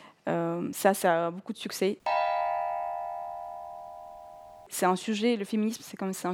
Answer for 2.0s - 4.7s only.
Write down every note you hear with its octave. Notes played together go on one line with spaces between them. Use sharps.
D#5 F5 G5 G#5 A#5 B5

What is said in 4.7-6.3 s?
C'est un sujet, le féminisme, c'est comme c'est un